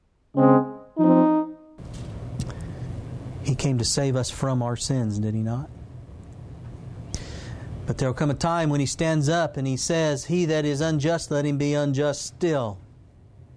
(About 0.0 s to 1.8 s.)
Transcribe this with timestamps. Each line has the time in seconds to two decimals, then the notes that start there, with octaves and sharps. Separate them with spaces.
0.35 C#3 G#3 C4
0.98 F3 C4 D#4